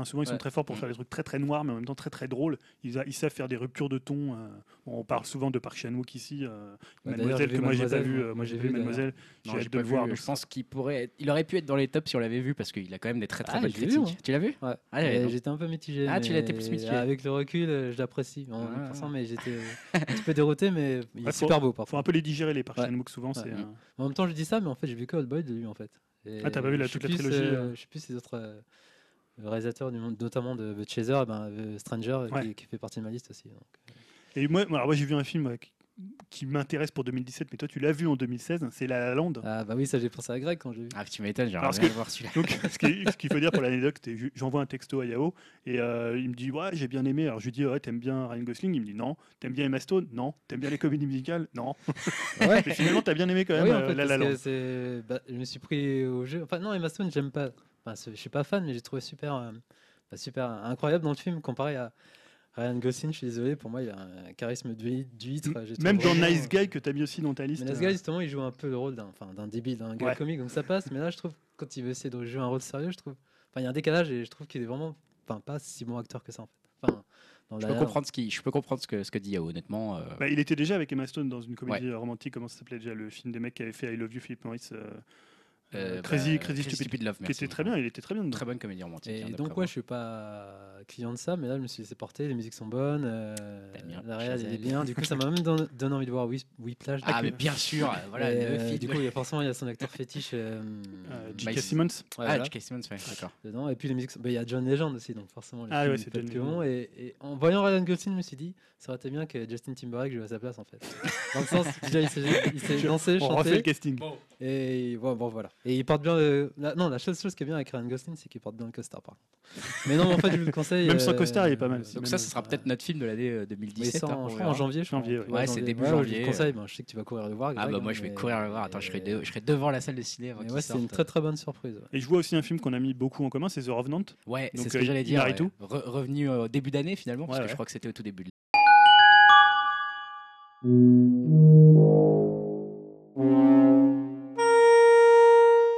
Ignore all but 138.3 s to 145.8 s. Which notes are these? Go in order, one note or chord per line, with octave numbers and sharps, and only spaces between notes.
G#5
F#6
F#7
G#6
G#6
D6
B2
D#3
G#1
C3 C#4
A#4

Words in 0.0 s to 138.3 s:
Souvent ils sont très forts pour Mm. faire des trucs très très noirs, mais en même temps très très drôles. Ils, a- ils savent faire des ruptures de ton. euh, bon, on parle souvent de Park Chan Wook ici, euh, Bah, Mademoiselle que moi j'ai pas vu. euh, moi, j'ai vu Mademoiselle. J'ai hâte de le voir. donc Je pense qu'il pourrait, être- il aurait pu être dans les tops si on l'avait vu parce qu'il a quand même des très très Ah, bonnes vu, critiques. moi. Tu l'as vu Ouais. Ah, j'étais un peu mitigé. Ah, tu mais l'étais plus mitigé. Avec le recul, je l'apprécie. En Ah. mais j'étais un petit peu dérouté, mais il est super beau Faut parfois. un peu les digérer les Park. Chan Wook souvent. euh, En même temps, je dis ça, mais en fait, j'ai vu que Old Boy de lui en fait. Et Ah, t'as pas vu toute la trilogie. Je sais plus ces autres euh, réalisateurs, du monde, notamment de The Chaser, eh ben, The Stranger, euh, Ouais. qui, qui fait partie de ma liste aussi. donc. Et moi, alors moi j'ai vu un film euh, qui, qui m'intéresse pour 2017, mais toi tu l'as vu en 2016, c'est La La Land. Ah bah oui, ça j'ai pensé à Greg quand j'ai vu. Ah, tu m'étonnes, j'aimerais bien le voir celui-là. Donc, ce qui- ce qu'il faut dire pour l'anecdote, c'est que j'envoie un texto à Yao et euh, il me dit Ouais, j'ai bien aimé. Alors je lui dis Ouais, t'aimes bien Ryan Gosling? Il me dit Non. T'aimes bien Emma Stone? Non. T'aimes bien les comédies musicales? Non. Ouais. Mais finalement, t'as bien aimé quand même oui, en euh, fait, La La Land. bah, je me suis pris au jeu. Enfin, non, Emma Stone, j'aime pas. Enfin, je suis pas fan, mais j'ai trouvé super, euh, super incroyable dans le film comparé à Ryan Gosling. Je suis désolé, pour moi, il a un charisme d'huî- d'huître. Même dans vraiment- Nice Guy que t'as mis aussi dans ta liste. Mais Nice euh, Guy, justement, il joue un peu le rôle d'un enfin, d'un débile, d'un gars Ouais. comique, donc ça passe. Mais là, je trouve, quand il veut essayer de jouer un rôle sérieux, je trouve. Enfin, il y a un décalage et je trouve qu'il est vraiment. Enfin, pas si bon acteur que ça, en fait. Enfin, Je peux comprendre ce qui, je peux comprendre ce que ce que dit Yao honnêtement. euh, bah, il était déjà avec Emma Stone dans une comédie romantique, comment ça s'appelait déjà Le film des mecs qui avait fait I Love You, Philip Morris. euh, euh, Crazy, bah, Crazy Stupid, Love, qui merci. était très bien, il était très bien. Très bonne comédie romantique. Et hein, donc, moi. ouais, je suis pas client de ça, mais là, je me suis laissé porter. Les musiques sont bonnes, euh, la réal est bien. Du coup, ça m'a même don- donné envie de voir Whip- Whiplash. Ah, mais bien sûr, voilà, le euh, du coup, il y a forcément, il y a son acteur fétiche euh, J.K. Simmons. ouais, ah, voilà, J.K. Simmons, ouais, d'accord. dedans. Et puis, les musiques, bah, il y a John Legend aussi, donc forcément, les Ah ouais, c'est bon. Et, et en voyant Ryan Gosling, je me suis dit, ça aurait été bien que Justin Timberlake joue à sa place, en fait. Dans le sens, déjà, il sait Je- danser, On refait le casting. Et bon, voilà. Et il porte bien le. la- Non, la seule chose qui est bien avec Ryan Gosling, c'est qu'il porte bien le costard, par contre. Mais non, mais en fait, je vous le conseille. Même sans euh, costard, il est pas mal. Donc ça, ce sera euh, peut-être notre film de l'année euh, Mais 2017. ça, hein, en, je janvier, je crois. Janvier, ouais. Ouais, c'est début ouais, Je janvier. vous le conseille, ben, je sais que tu vas courir le voir. Ah bah hein, moi je vais courir le voir. Attends, je serai, mais- de- je serai devant la salle de ciné. ouais, c'est une très très bonne surprise. ouais. Et je vois aussi un film qu'on a mis beaucoup en commun, c'est The Revenant. Ouais, c'est ce euh, que j'allais dire. Revenu au début d'année finalement, parce que je crois que c'était au tout début de